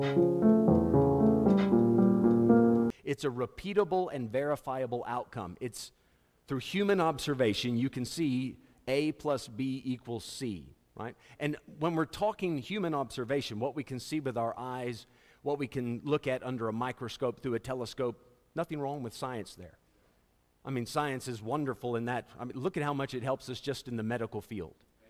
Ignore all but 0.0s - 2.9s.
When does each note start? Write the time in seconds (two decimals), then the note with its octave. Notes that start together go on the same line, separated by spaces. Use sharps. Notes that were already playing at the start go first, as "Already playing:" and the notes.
Already playing: C#3
0.16 F3
0.42 A3
0.68 E2
0.94 C#3
1.20 A3
1.46 G3
1.72 A#2
1.98 G3
2.24 A#2
2.49 A#3